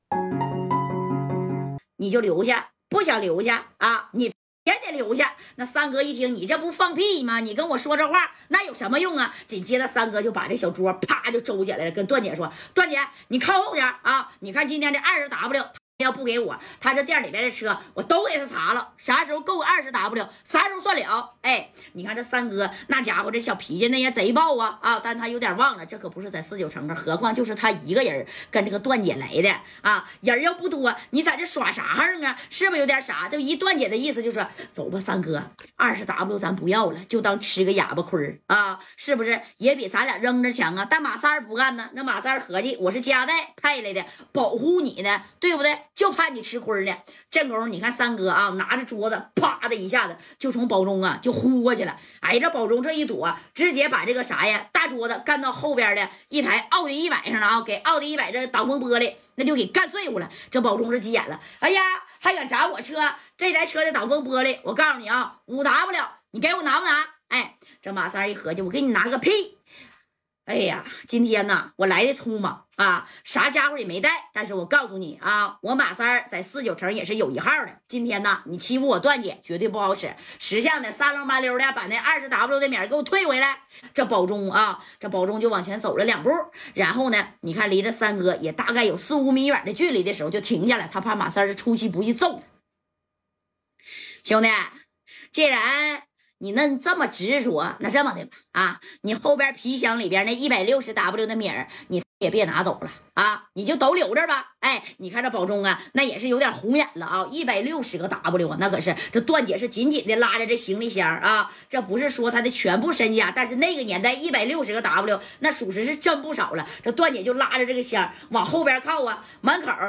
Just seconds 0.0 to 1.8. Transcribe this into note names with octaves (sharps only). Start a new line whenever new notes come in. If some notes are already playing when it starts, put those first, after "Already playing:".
F#3 G#5
C#3
A#5
F#3
C#3 B5
F#3
C#3
F#3
C#3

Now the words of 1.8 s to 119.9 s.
你就留下。不想留下啊，你也得留下。那三哥一听，你这不放屁吗？你跟我说这话，那有什么用啊？紧接着，三哥就把这小桌啪就周起来了，跟段姐说：“段姐，你靠后点啊！你看今天这二十 W。” 要不给我，他这店里边的车我都给他查了，啥时候够二十 W，啥时候算了。哎，你看这三哥那家伙这小脾气那也贼暴啊啊！但他有点忘了，这可不是在四九城啊，何况就是他一个人跟这个段姐来的啊，人要不多，你在这耍啥横啊？是不是有点傻？就一段姐的意思就是走吧，三哥，二十 W 咱不要了，就当吃个哑巴亏啊，是不是也比咱俩扔着强啊？但马三不干呢，那马三合计我是家代派来的，保护你呢，对不对？就怕你吃亏呢。这功夫你看三哥啊，拿着桌子，啪的一下子就从宝中啊就呼过去了。哎，这宝中这一躲，直接把这个啥呀大桌子干到后边的一台奥迪一百上了啊，给奥迪一百这挡风玻璃那就给干碎乎了。这宝中是急眼了，哎呀，还敢砸我车？这台车的挡风玻璃，我告诉你啊，五 W，你给我拿不拿？哎，这马三一合计，我给你拿个屁！哎呀，今天呢，我来的匆忙啊，啥家伙也没带。但是我告诉你啊，我马三儿在四九城也是有一号的。今天呢，你欺负我段姐，绝对不好使。识相的，三楞八溜的把那二十 W 的米给我退回来。这保中啊，这保中就往前走了两步，然后呢，你看离着三哥也大概有四五米远的距离的时候，就停下来。他怕马三儿出其不意揍他。兄弟，既然。你那这么执着，那这么的吧，啊，你后边皮箱里边那一百六十 W 的米儿，你也别拿走了啊，你就都留着吧。哎，你看这保中啊，那也是有点红眼了啊！一百六十个 W 啊，那可是这段姐是紧紧的拉着这行李箱啊。这不是说她的全部身家，但是那个年代一百六十个 W，那属实是真不少了。这段姐就拉着这个箱往后边靠啊，门口